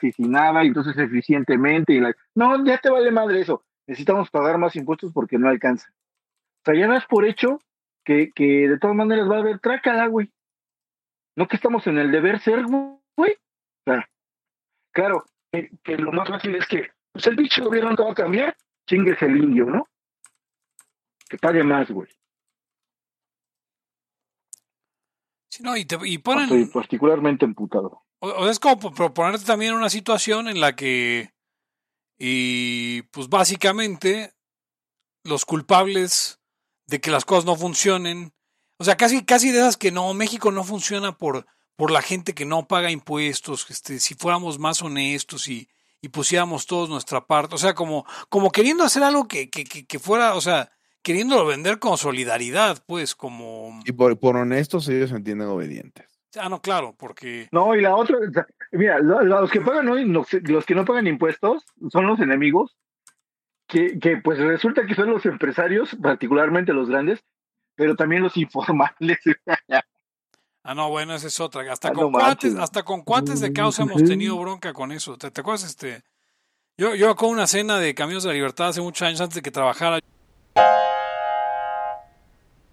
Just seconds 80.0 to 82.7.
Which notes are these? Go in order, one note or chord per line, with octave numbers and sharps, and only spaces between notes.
C5 D#5 F5 F#5 G#5